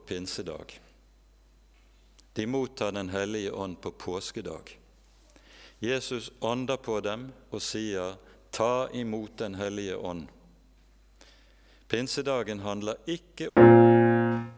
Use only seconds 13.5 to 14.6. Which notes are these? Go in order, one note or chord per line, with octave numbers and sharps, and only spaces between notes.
A#2 C4 F4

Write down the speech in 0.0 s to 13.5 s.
pinsedag. De mottar Den hellige ånd på påskedag. Jesus ånder på dem og sier, 'Ta imot Den hellige ånd'. Pinsedagen handler ikke